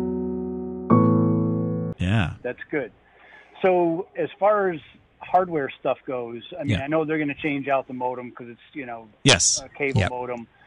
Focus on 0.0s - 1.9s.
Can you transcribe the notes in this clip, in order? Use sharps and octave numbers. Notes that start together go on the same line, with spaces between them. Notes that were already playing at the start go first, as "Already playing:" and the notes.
Already playing: E2 F#3
A2 E3 B3 C#6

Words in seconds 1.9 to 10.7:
Yeah. That's good. So as far as hardware stuff goes, I mean, Yeah. I know they're going to change out the modem because it's you know Yes. a cable Yep. modem.